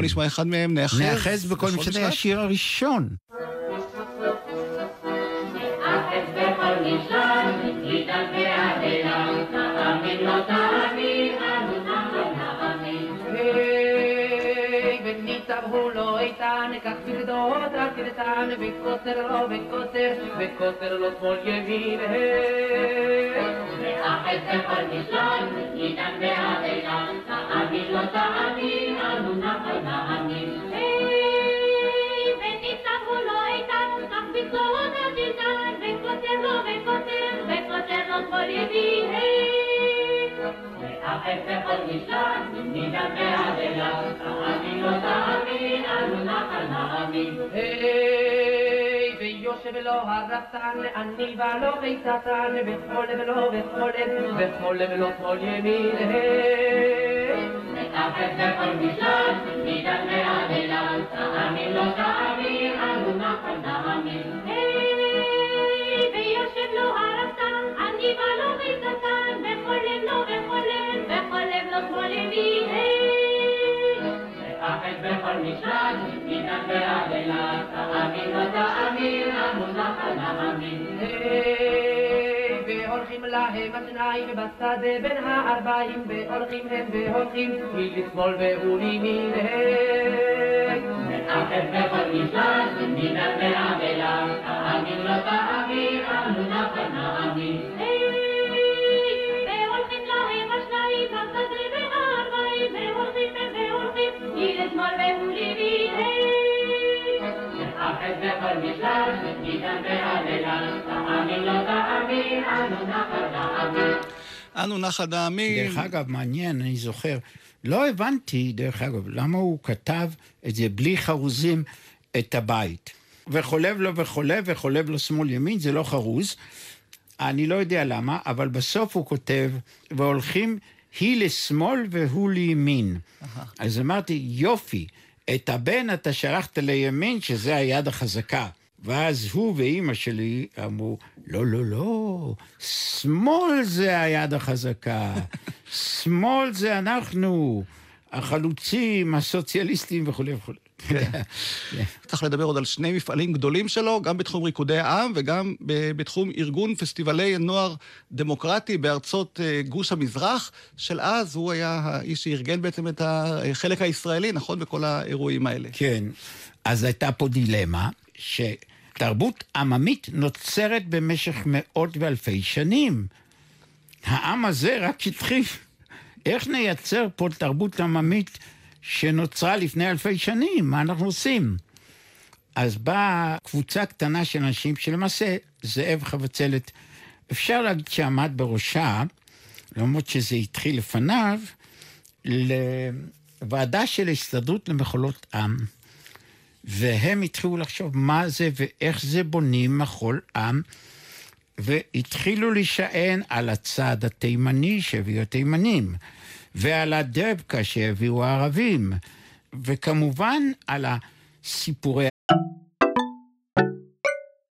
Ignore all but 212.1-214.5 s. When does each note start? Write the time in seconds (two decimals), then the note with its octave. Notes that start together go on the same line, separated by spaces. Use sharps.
212.29 D#3 F3 E4 F5 F#5
212.81 C4 D4 F4 G4 B4 E5
212.96 B3 A5
213.57 C#3 G3 E4 F#4 A4
214.05 C#5 D5 F#6 C7